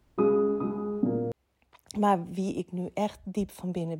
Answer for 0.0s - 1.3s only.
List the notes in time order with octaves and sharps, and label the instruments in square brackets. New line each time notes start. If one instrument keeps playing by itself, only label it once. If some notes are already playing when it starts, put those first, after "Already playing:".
[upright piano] C#2 C#3 G#3 D#6
C#2 C#3 G#3 D#6
A#2 A#3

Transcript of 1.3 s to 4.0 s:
Maar wie ik nu echt diep van binnen